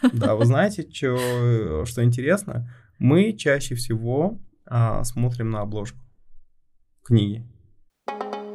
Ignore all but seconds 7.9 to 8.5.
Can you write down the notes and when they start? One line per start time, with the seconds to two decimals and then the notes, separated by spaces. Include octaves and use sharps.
8.08 G#3 C#4
8.21 C4
8.33 C#4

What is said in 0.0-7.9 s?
Да, вы знаете, чё, что интересно? Мы чаще всего а, смотрим на обложку книги.